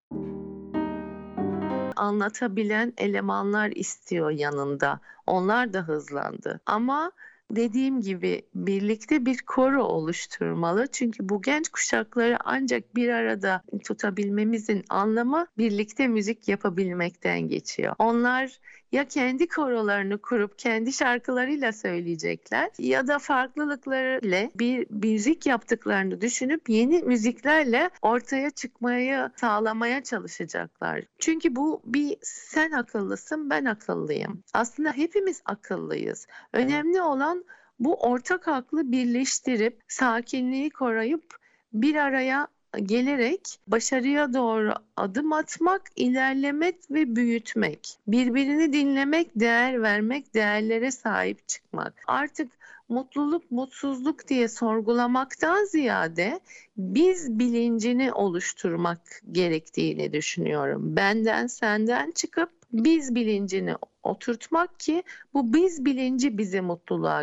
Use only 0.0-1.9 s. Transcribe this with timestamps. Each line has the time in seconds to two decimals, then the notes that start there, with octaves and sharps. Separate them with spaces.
0.11 D#2 D#3 G3
0.74 D#2 D#3 G3 D#4
1.37 G2 D#3 G3 F#4
1.53 E4
1.62 D#4
1.70 C4